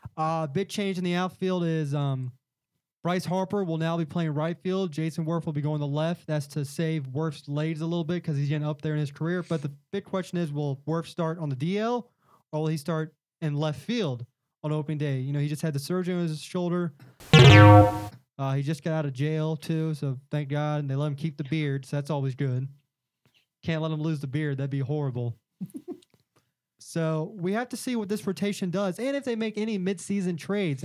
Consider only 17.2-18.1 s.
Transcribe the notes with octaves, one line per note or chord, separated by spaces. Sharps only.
D#3
B2
C#3
G#2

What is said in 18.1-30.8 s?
Uh, he just got out of jail too, so thank God. And they let him keep the beard, so that's always good. Can't let him lose the beard; that'd be horrible. so we have to see what this rotation does, and if they make any midseason trades.